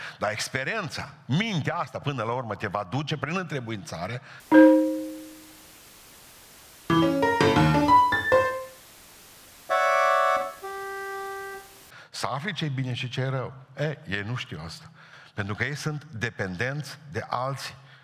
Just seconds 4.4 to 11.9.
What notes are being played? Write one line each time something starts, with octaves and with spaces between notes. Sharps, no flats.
D#4 C5
E3
C#4
A#4
G1
D#2
D4
B5
A6
C5
C#5 D5 E5 F#5 D6
G4